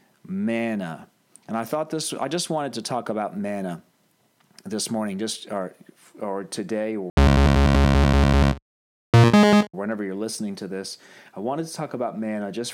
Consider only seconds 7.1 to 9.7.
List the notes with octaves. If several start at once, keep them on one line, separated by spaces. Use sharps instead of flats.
C#2
A#2
G#3